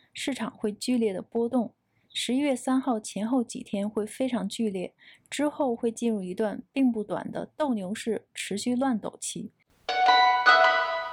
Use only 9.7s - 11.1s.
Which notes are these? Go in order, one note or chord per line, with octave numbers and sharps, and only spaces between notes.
F#5
F#5 B5
E5 F#5 D#6 F#6
B5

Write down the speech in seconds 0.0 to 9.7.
市场会剧烈的波动，十一月三号前后几天会非常剧烈，之后会进入一段并不短的斗牛式持续乱斗期。